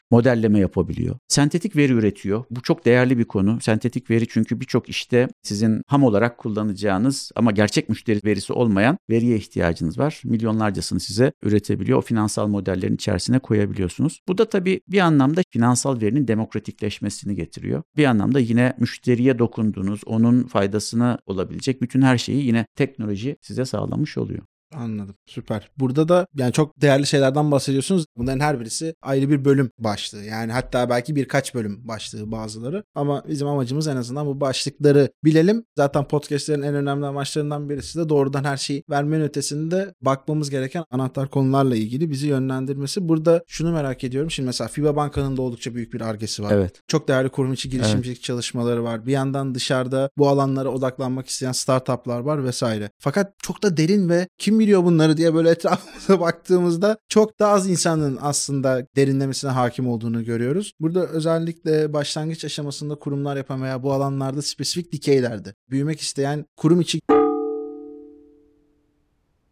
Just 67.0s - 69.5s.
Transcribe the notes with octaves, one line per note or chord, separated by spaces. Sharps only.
D4 E4 A4 F#5 D#6